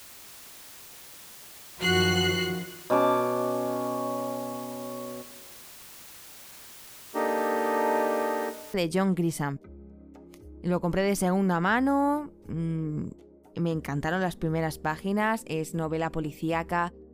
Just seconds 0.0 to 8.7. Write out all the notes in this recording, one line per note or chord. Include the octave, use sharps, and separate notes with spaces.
F#2 D#3 F3 F#4 F#6 C7
B2 C#4 A5 D6
A#3 D4 D#4 G4 A4 D#5